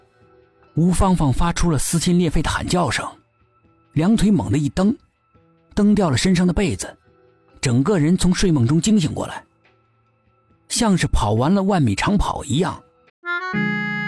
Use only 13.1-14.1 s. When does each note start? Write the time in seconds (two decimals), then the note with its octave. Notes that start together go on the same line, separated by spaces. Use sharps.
13.25 F4
13.40 F#4
13.53 D3 F3 G#3 G#4